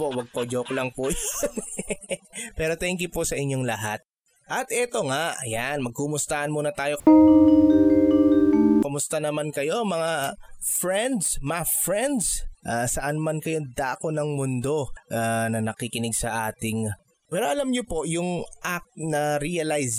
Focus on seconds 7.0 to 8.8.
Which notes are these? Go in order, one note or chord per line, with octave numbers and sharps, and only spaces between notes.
D#4 C5
D4
D4
G4
C5
D4
G4
A3